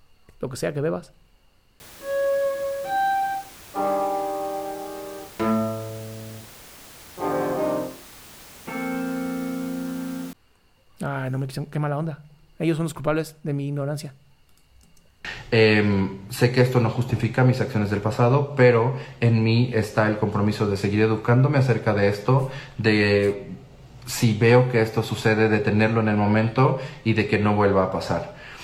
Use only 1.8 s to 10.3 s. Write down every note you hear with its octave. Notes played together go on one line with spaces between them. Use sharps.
C#5
G5
D#3 G3 G#4 D5
A2
E2 G#2 D3 F3 F#4 G4
C3 D#3 F3 G3 D4 D#4
F3 A#3 C4 A4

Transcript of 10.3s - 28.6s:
Ay, no me quisieron, qué mala onda. Ellos son los culpables de mi ignorancia. Em, sé que esto no justifica mis acciones del pasado, pero en mí está el compromiso de seguir educándome acerca de esto, de si veo que esto sucede, de tenerlo en el momento y de que no vuelva a pasar.